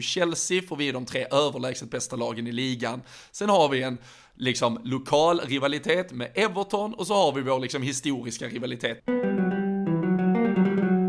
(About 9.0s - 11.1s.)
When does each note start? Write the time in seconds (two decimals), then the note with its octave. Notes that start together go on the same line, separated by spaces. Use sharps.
9.08 B3
9.23 G3
9.38 F#3
9.51 G3
9.87 E3
10.03 F#3
10.19 F#3
10.35 A#3
10.45 G3
10.56 F#3
10.65 G3
10.78 G3
10.82 F#3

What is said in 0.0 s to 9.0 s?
och Chelsea, för vi är de tre överlägset bästa lagen i ligan. Sen har vi en liksom lokal rivalitet med Everton och så har vi vår liksom historiska rivalitet